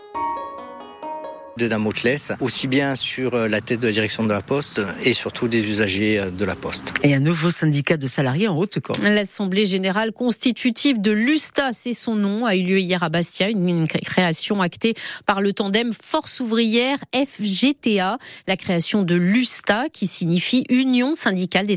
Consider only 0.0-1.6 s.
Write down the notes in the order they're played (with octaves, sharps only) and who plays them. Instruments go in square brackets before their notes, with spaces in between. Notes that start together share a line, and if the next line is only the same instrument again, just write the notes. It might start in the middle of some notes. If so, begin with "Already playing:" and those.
Already playing: [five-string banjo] G#4
[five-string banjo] D#4 [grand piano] A#5 C#6
[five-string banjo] C#5
B3
G#4
D#4
C#5